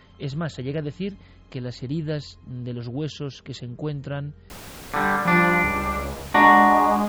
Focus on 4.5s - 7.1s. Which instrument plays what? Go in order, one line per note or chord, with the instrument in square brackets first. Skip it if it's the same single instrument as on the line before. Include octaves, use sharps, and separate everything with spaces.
[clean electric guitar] D3 G3
[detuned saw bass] F3 [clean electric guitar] G3 D4
[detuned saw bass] C#2
[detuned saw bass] G#3 [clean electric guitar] D4 F#4 A#5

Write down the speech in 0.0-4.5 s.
Es más, se llega a decir que las heridas de los huesos que se encuentran